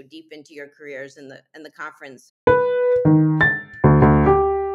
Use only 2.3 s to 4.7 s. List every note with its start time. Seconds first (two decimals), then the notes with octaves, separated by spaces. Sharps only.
2.47 B4
3.05 D#3
3.41 A6
3.84 D2
4.02 D2
4.26 G4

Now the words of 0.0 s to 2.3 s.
deep into your careers in the in the conference,